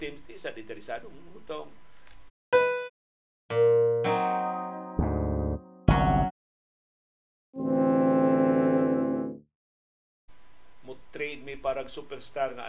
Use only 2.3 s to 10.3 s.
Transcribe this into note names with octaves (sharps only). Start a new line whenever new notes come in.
B4
A#2
F#3 C4 D#4
D2 G#2
G1 C2 G2 F#3 C#4
A1 D2 E3 C4